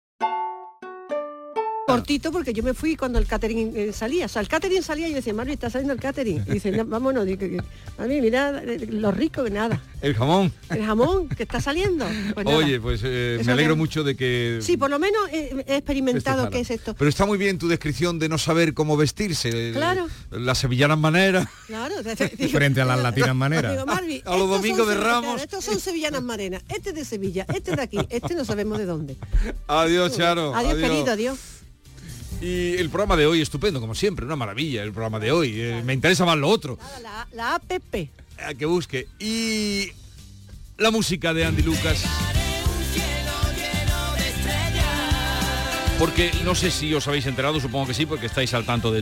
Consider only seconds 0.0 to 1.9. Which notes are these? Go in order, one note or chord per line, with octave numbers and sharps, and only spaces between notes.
F#4 F5 A5
F#4
D4 D5
A4 A5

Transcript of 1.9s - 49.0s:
cortito porque yo me fui cuando el catering eh, salía. O sea, el catering salía y yo decía, Marvi, está saliendo el catering. Y dice, "No, vámonos. Digo, Marvi, mira eh, lo rico que nada. El jamón. El jamón que está saliendo. Pues. Oye, pues eh, me alegro que- mucho de que... Sí, por lo menos he, he experimentado qué es esto. Pero está muy bien tu descripción de no saber cómo vestirse. Claro. Las sevillanas maneras. Claro. Frente a las latinas maneras. Digo, Marvi, A los domingos de Ramos. Estos son sevillanas marenas. Este es de Sevilla, este es de aquí, este no sabemos de dónde. Adiós, Charo. Adiós, querido, adiós. Y el programa de hoy estupendo, como siempre, una maravilla el programa de hoy. Eh, me interesa más lo otro. La, la APP. A que busque. Y la música de Andy Lucas. Porque no sé si os habéis enterado, supongo que sí, porque estáis al tanto de